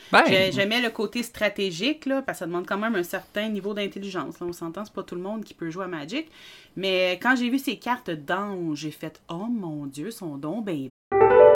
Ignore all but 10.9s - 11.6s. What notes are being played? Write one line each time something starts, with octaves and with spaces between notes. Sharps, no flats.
G4
A4
B4
D5